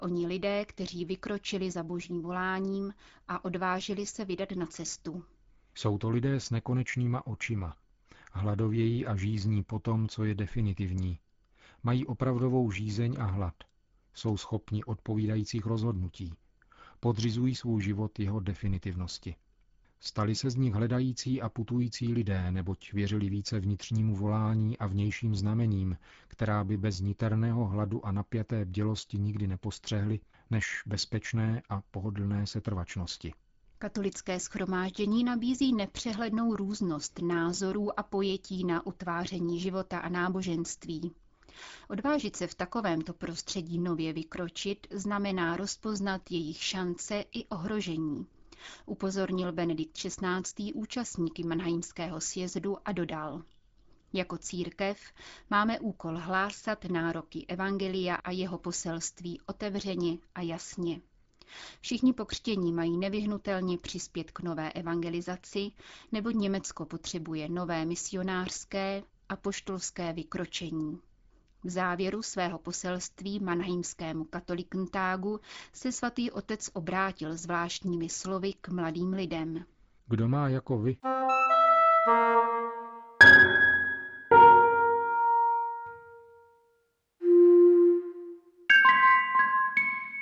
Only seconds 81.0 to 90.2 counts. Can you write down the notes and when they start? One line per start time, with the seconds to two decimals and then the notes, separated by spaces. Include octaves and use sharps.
81.04 C4
81.29 E6
81.50 E5
81.67 E5
82.07 A#3
83.21 G#6
84.31 A#4
87.22 F4
88.70 G6 G#6 C#7 F7
88.85 C6 B6
89.35 C6 G#6
89.77 C#7